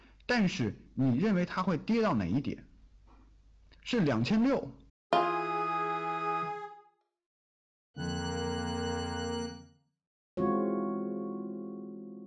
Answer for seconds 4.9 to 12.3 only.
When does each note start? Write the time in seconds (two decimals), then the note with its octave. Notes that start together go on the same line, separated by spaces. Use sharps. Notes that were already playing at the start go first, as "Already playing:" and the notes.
5.13 E3 F4 G#4 D#6
7.96 F2 D3 E3 F3 A#3 F#6
10.37 E3 G#3 C4 F4 F#4 C#5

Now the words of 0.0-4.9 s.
但是你认为它会跌到哪一点？是两千六